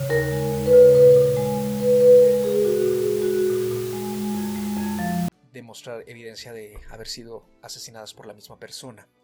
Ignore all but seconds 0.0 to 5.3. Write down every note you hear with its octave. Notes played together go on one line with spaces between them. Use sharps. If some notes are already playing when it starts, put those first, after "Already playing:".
Already playing: C#3
D#2 A#4
G#3
D#2
B4
C#3
A#2 B4
A#2
G#3
G#3
A#2 B4
A#2 B4
G#3 A#4
G#3 G#4
A#2 F#4
A#2
G#4
G#3
F#4
G#3
A#2
A#2
G#3
G#3
F2
G#3
F2
F3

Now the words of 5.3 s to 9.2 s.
demostrar evidencia de haber sido asesinadas por la misma persona.